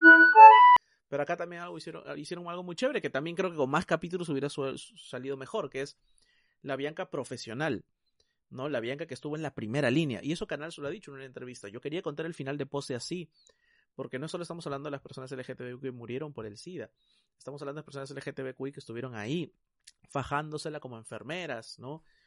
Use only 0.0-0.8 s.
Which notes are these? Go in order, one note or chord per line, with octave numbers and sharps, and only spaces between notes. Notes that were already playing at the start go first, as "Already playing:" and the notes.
E4 F#6
F#6
A4 C#5 A5
B5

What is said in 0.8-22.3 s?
Pero acá también algo hicieron, hicieron algo muy chévere, que también creo que con más capítulos hubiera salido mejor, que es la Bianca profesional. ¿No? La Bianca que estuvo en la primera línea. Y eso Canal se lo ha dicho en una entrevista. Yo quería contar el final de Pose así, porque no solo estamos hablando de las personas LGTBQ que murieron por el SIDA, estamos hablando de personas LGTBQ que estuvieron ahí, fajándosela como enfermeras, ¿no?